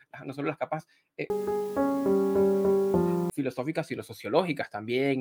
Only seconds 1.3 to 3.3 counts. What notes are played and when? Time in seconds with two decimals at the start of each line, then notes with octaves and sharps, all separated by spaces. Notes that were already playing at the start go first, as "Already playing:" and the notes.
Already playing: G3 G#4
1.47 G#4
1.76 C#4
2.06 G3
2.35 G3
2.65 G3
2.94 F3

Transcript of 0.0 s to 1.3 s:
no solo las capas eh,